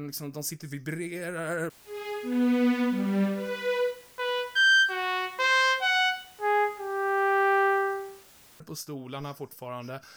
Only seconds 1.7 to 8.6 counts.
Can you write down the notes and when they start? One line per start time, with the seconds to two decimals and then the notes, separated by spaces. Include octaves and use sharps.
1.84 G#4
2.22 B3
2.90 G3
3.33 B4
4.18 B4
4.56 G6
4.90 F#4
5.39 C5
5.82 F#5
6.41 G#4
6.79 G4